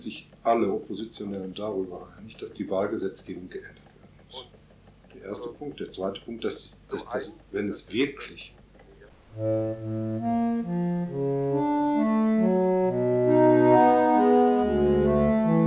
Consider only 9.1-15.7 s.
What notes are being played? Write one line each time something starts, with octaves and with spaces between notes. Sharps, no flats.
A2
A2
A#3
F3
C#3
D4
A3
F#3
B2
D#4
B3
G#3
D2
A3
E3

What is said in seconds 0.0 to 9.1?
sich alle Oppositionellen darüber einig, dass die Wahlgesetzgebung geändert werden muss. Der erste Punkt. Der zweite Punkt, dass, dass, dass wenn es wirklich